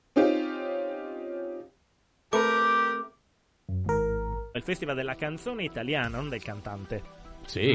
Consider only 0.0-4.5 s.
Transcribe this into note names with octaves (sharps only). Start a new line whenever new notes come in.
C4 C#4 D#4 F4 G4
A3 C4 G4 A#4 B4 D6
F#2
G#1 G#2 A#4